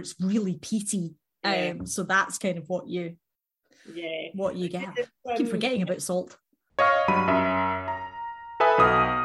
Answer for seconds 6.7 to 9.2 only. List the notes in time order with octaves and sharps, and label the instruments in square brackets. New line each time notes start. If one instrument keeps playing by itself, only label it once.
[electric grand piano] C#5 D#5 F5 F6
G2 F#3 B5 D#7
F#2 E5
A#5
A4 B4 E5 G#5 D#6
B1 B2 D#6 F6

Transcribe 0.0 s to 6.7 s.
It's really peaty. Yeah. Um, so that's kind of what you yeah. what you get. Did keep forgetting about salt.